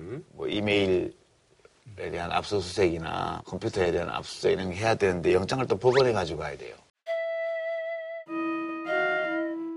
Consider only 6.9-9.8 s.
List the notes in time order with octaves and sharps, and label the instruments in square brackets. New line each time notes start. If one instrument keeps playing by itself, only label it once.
[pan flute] E5
[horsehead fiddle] E4 D#5
[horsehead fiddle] F#4 F5 [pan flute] D#5
[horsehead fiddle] E4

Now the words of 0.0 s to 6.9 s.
뭐 이메일에 대한 압수수색이나 컴퓨터에 대한 압수수색 이런 거 해야 되는데 영장을 또 법원에 가지고 가야 돼요.